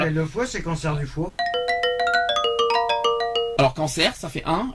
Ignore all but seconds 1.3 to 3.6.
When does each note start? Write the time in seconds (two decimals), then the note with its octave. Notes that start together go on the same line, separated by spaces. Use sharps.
1.39 F5
1.46 A#6
1.54 B4
1.68 F5 B6
1.83 B4 A#6
2.00 F5
2.07 F6
2.14 F5 F#6
2.29 D5
2.36 D#6
2.44 A#4
2.59 A#4 D6
2.70 A#5
2.74 F5 B5
2.89 D5 A#5
3.04 A#4 D6
3.20 F5
3.36 A#4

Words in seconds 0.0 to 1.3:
mais le foie, c'est cancer du foie.